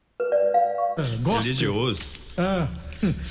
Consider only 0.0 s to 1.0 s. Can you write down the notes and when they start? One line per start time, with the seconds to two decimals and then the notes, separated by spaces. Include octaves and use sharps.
0.20 B4
0.32 D5
0.54 F5
0.78 C#6